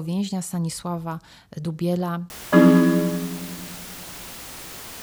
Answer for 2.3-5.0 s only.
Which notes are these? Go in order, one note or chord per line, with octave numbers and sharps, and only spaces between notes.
F3 F#3 C4 D#4 E4 G#4